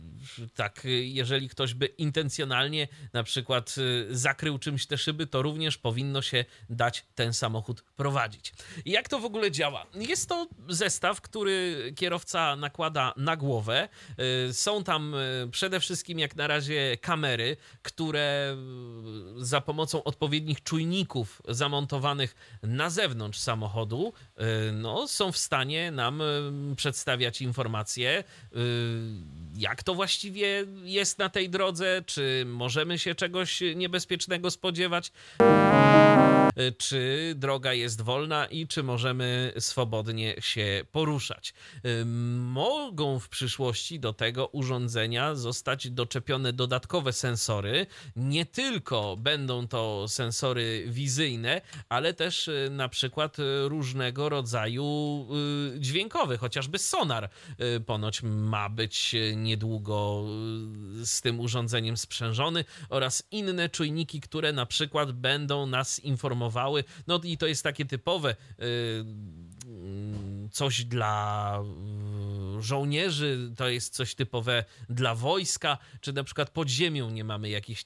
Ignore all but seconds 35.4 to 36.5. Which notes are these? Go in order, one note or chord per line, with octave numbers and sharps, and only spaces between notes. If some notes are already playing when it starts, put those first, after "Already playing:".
Already playing: G#2 G3 A#3 F4
D#3
C#3 G#3
D#4
G3 C4